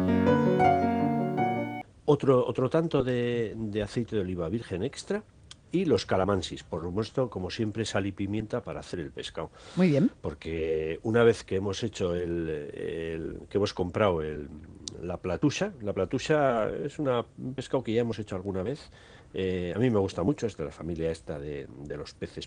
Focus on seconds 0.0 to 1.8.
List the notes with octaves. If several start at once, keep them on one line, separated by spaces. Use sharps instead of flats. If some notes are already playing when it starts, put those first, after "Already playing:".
Already playing: F#2
A#3
D3 B4
F#3
F#5
F#2 F5
A#3
D3
F#3
A#2 F#5
D4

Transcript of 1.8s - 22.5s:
otro, otro tanto de, de aceite de oliva virgen extra, y los calamansis, por supuesto, como siempre, sal y pimienta para hacer el pescado. Muy bien. Porque una vez que hemos hecho el, que hemos comprado el, la platucha, la platucha es una, un pescado que ya hemos hecho alguna vez. Eh, a mí me gusta mucho, es de la familia esta de, de los peces